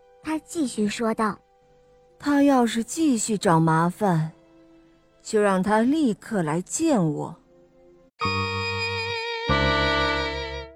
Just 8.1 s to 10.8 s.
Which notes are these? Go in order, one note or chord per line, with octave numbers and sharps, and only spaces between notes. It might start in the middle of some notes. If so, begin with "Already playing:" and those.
G2 A#4 C#6 D#6 D#7
C#2 D4 E4 C5 D6